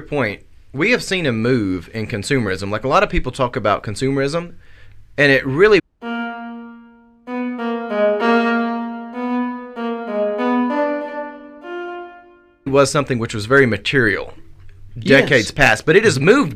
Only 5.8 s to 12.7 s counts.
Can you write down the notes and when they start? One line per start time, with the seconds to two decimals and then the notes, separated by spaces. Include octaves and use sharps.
6.03 A#3
7.27 B3
7.58 A#3
7.90 G#3
8.20 A#3
9.14 B3
9.76 A#3
10.07 G#3
10.39 B3
10.70 D4
11.01 D4
11.63 F4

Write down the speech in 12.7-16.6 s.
was something which was very material decades Yes. past, but it has moved